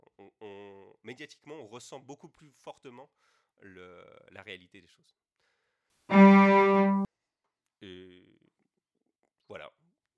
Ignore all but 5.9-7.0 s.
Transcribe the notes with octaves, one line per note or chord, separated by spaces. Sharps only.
G3